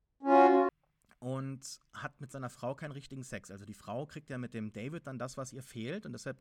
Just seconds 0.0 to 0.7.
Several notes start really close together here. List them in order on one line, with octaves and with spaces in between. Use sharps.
C#4 F4 F#4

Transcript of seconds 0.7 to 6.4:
und hat mit seiner Frau keinen richtigen Sex. Also die Frau kriegt ja mit dem David dann das, was ihr fehlt und deshalb